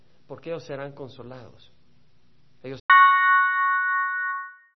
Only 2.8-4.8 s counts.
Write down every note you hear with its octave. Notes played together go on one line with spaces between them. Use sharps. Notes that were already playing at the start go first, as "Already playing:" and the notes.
C#6 F#6 A#6